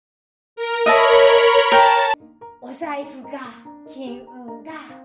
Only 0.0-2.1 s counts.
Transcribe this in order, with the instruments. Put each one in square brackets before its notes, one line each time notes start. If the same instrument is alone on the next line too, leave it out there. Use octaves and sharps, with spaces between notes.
[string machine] A#4
[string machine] A#4 C#5 B5 [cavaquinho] D#5 E5 A5
[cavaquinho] A#4 G5 [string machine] A5